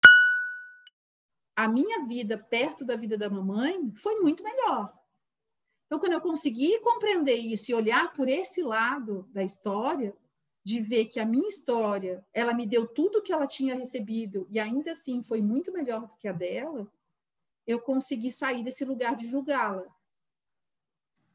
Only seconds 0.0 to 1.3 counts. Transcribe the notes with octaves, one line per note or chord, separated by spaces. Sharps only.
F#6